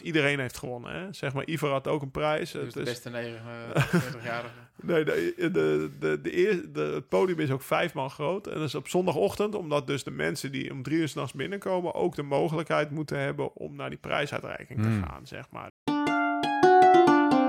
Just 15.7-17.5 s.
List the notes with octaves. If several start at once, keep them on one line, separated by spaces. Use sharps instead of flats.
D4
F5
G#5
F#4
E5
F4
D4
C4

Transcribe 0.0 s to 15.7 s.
Iedereen heeft gewonnen. Hè? Zeg maar, Ivar had ook een prijs. Dus Het de is- beste 49-jarige. nee, de, de, de, de, de, het podium is ook vijf man groot. En dat is op zondagochtend, omdat dus de mensen die om drie uur s'nachts binnenkomen... ook de mogelijkheid moeten hebben om naar die prijsuitreiking te gaan, zeg maar.